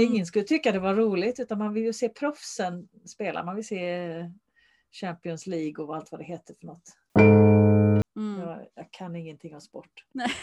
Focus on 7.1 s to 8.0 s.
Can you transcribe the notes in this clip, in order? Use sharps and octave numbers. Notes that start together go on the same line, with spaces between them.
G#2 A4 D7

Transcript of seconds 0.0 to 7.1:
Ingen skulle tycka det var roligt utan man vill ju se proffsen spela, man vill se Champions League och allt vad det heter för något.